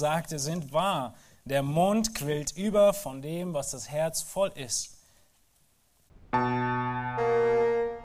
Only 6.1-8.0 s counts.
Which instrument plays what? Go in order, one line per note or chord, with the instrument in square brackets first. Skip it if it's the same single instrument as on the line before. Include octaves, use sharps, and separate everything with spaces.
[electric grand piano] B2 A5
[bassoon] A#3